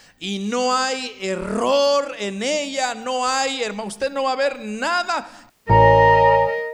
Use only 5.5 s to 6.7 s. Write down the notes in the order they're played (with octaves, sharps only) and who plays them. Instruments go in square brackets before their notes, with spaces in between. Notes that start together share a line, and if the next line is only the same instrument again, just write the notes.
[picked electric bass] A1 [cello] A#4 D#5 [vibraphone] C#5 G#5 [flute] A#5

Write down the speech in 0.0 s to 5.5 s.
y no hay error en ella, no hay, hermano, usted no va a ver nada